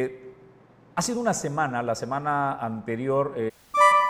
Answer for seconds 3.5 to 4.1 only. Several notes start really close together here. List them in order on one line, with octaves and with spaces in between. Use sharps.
D6 D5 B5